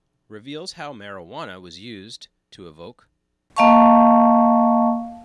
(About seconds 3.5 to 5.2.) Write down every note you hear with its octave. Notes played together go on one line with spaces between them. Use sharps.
A#3 D#5 F5 A5 C#6